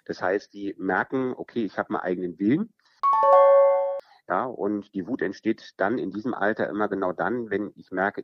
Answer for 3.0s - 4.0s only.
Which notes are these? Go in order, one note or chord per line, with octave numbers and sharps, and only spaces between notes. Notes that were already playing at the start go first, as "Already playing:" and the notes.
C#6
A5
C#5
F#5